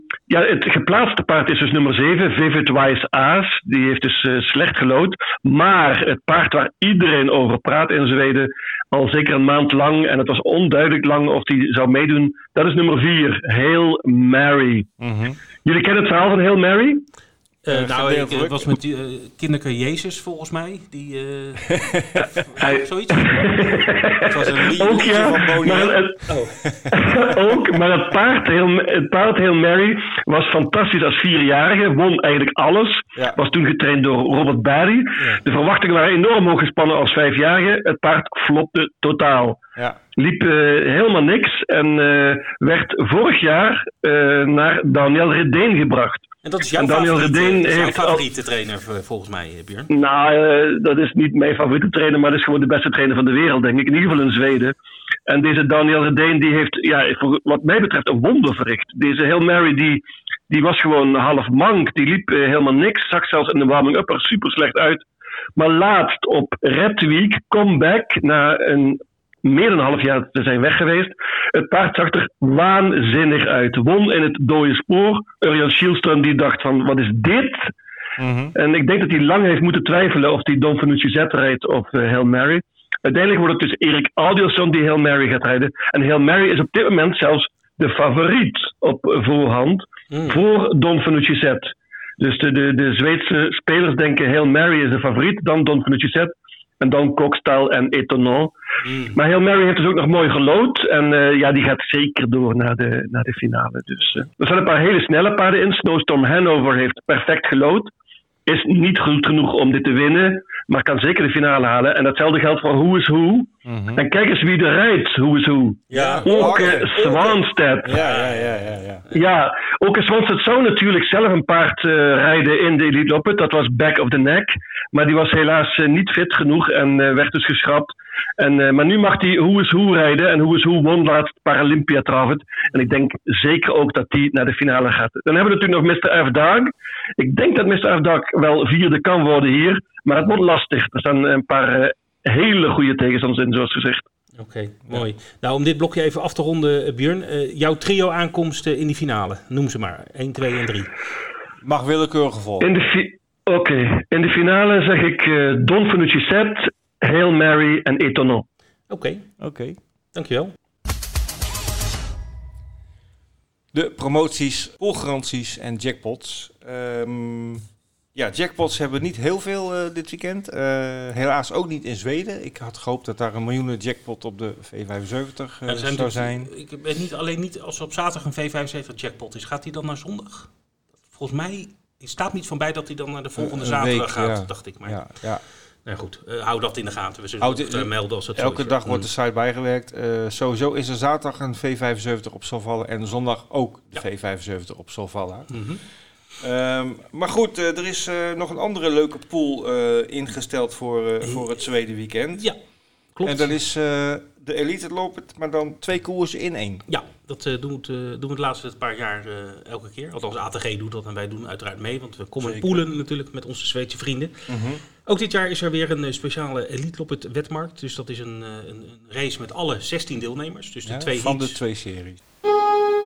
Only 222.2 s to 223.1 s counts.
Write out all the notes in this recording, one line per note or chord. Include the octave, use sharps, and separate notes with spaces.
G#4